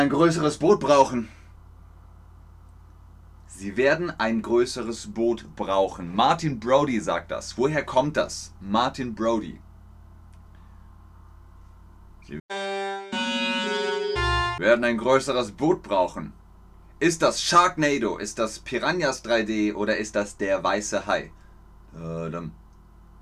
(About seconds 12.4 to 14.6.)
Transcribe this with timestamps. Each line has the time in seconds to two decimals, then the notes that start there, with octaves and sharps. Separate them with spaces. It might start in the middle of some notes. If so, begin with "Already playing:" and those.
12.50 G3
13.12 F#3 G#3 A#3 B3
13.64 G4 G#4
14.16 C2 A#2 F4 A5